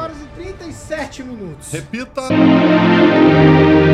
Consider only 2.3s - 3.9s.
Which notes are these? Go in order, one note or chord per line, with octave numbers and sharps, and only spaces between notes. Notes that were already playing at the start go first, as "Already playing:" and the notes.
Already playing: A2 F3 C4 D#4
D4 F4
F2 D#3 D#4 G4
D#4 G4